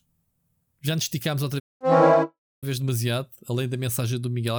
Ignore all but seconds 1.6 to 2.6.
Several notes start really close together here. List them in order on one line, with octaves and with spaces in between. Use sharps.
C4 E3 C#4 D#3 E4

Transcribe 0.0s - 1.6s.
que já nos esticámos outra